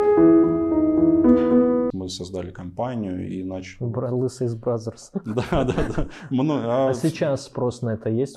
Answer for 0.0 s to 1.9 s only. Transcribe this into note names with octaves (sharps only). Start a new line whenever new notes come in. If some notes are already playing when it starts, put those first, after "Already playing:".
Already playing: G#4
E3
E3
D#4
E3
B3
B3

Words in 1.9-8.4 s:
Мы создали компанию и начали. Бра- Лысый из Brazzers. Да, да, да. Мно- А сейчас спрос на это есть?